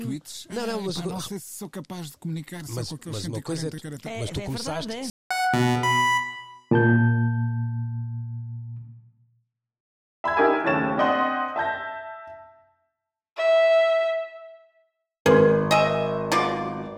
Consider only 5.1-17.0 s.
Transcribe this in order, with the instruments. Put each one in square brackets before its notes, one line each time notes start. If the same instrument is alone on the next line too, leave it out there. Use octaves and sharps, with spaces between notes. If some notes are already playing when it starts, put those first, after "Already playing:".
[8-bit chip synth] F#5
B2
B5
[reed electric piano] A#2 A5 G6
[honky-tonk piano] E5 B5 E6 G#6
D#4 G4 A#4 E5 G#5
F#1 D#2 A2 C#4 A6 E7
C4 D4 D#5 F#5 C6
E5 A5 G6 A#6
[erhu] E5
[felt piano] G#1 [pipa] G#4 [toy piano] B4 C6
[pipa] D#5 E5 [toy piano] G#5
[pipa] B2 F4 D5 [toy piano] A5 D6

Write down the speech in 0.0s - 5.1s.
tweets. Não, não, mas. Ah, não sei se sou capaz de comunicar mas, só com aqueles mas uma coisa é, é, mas tu é começaste, verdade, é?